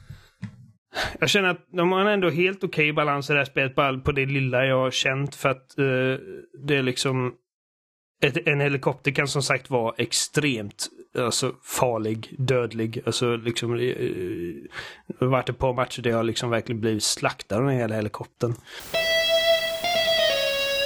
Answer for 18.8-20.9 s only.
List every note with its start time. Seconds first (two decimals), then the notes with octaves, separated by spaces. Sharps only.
18.94 E5
19.84 F5
19.95 E5
20.07 E5
20.19 D#5
20.30 C#5